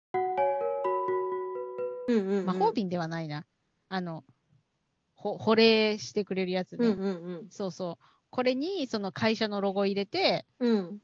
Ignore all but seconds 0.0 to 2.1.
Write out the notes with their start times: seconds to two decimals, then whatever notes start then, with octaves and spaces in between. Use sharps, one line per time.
0.14 F#4 F#5
0.38 C#5 G#5
0.61 A#4
0.84 F#4 B5
1.08 F#4
1.32 F#4
1.55 B4
1.78 B4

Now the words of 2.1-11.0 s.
うんうんうん。魔法瓶ではないな。あの、ほ、保冷してくれるやつね。うんうんうん。そうそう。これに、その会社のロゴ入れて、うん。